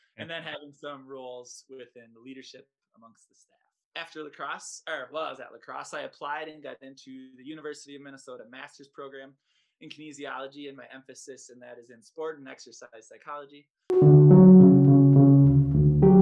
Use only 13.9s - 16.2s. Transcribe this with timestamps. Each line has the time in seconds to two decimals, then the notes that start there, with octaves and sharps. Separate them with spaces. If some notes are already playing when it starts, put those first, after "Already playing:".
Already playing: F#4
14.02 D3
14.31 F#3
14.60 C#3
14.88 C#3
15.16 C#3
15.45 D2
15.74 D2
16.02 F#3 G4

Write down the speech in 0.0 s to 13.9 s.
And then having some roles within the leadership amongst the staff. After La Crosse, or while I was at La Crosse, I applied and got into the University of Minnesota master's program in kinesiology, and my emphasis in that is in sport and exercise psychology.